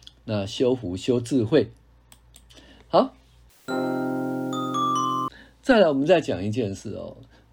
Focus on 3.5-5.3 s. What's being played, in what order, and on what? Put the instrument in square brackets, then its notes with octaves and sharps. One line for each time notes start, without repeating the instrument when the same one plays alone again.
[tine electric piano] C3 F3 C4 D#4 [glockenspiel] F6
[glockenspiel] D#6
D6
C6